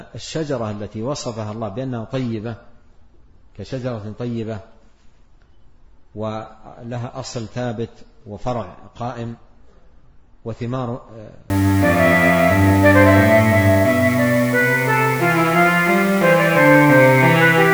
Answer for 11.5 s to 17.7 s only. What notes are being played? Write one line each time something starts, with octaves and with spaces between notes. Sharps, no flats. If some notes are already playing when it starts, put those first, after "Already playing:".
Already playing: G2
F2 D5
E5
G2
D5
C5
E5
A2
G2 E5
B2 E5
D5
C3 B4
A4
E3 F4
E4
F3 F4
G3
E3 C5
D5
D3 C5
C3 C5
E3
B4
G4